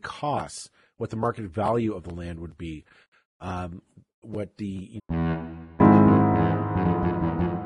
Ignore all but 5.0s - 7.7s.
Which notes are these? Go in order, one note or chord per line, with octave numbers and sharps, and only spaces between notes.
E2
F2 G#2 D#3 G#3 C4 E4
F#2
E2
F#2
F2
F2
E2
F2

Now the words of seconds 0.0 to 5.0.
costs, what the market value of the land would be, um, what the you